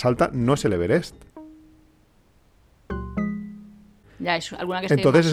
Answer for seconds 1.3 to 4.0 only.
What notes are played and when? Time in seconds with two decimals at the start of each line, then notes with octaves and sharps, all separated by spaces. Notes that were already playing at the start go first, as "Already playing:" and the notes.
1.37 D#4
2.90 C#2 A#2 F#3 G4 C6 F#6
3.17 F3 G#3 D#6 B6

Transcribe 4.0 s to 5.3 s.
Ya, es alguna que esté Entonces más...